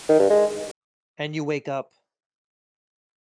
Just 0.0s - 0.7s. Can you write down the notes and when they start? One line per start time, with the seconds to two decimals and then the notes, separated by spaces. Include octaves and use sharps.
0.09 D#3
0.20 G2
0.30 G#3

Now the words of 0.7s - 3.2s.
and you wake up